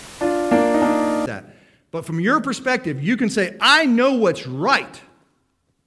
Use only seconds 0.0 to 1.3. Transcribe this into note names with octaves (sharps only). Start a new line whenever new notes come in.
D4 F4
A#3 D4
D#4
A#3 D4